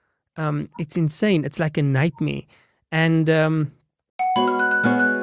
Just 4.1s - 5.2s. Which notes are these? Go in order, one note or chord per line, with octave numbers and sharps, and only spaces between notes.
F#5
G#3 B3 F#4 C#5 B5
F6
F#6
F#6
G#3 B3 F#4 C#5 F6
F#6